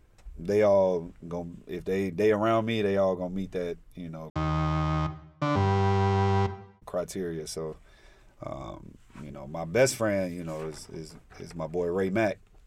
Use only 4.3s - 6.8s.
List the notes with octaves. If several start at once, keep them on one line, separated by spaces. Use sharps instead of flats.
D#2
D3
G2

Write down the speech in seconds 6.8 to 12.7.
criteria. So um, you know my best friend you know is is is my boy Ray Mack.